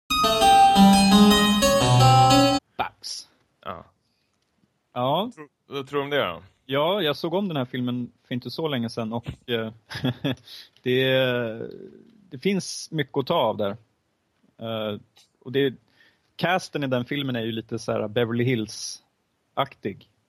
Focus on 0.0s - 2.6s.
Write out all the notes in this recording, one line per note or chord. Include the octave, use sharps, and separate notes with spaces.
D#6
A3
G4
G3
G#5
G#3
D#5
C#5
B2
C4
C#4